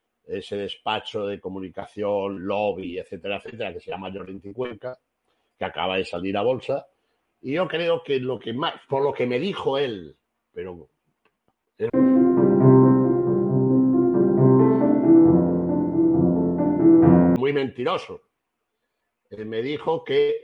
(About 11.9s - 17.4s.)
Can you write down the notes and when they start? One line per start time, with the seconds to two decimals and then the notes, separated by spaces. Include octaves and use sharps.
11.93 C4
12.15 F4
12.37 G3
12.60 C3
12.82 C4
13.04 F4
13.27 G3
13.48 C3
13.70 C4
13.93 F4
14.14 G3
14.37 C3
14.59 A3
14.81 D4
15.03 E3
15.25 F2
15.47 A3
15.69 D4
15.92 E3
16.14 F2
16.36 A3
16.58 D4
16.80 E3
17.02 F2